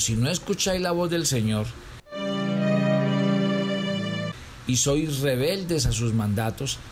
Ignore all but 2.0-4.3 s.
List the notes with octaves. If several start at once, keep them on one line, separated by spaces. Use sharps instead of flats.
C#3 E3 G3 D5
D#5
D5
A2 E3